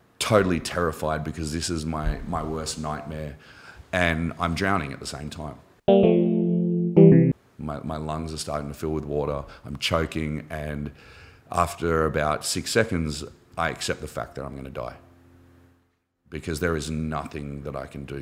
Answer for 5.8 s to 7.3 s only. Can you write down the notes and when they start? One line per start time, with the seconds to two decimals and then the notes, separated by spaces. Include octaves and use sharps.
5.88 G3 A#3
6.03 F3 A3
6.97 E3 G3
7.12 C3 E3